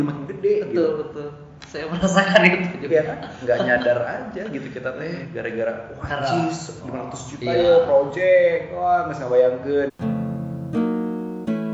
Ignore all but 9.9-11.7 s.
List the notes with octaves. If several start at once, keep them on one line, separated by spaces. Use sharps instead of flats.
F2 C#3 E3 A3
F#3 A#3 D#4
E3 A3 C#4 E4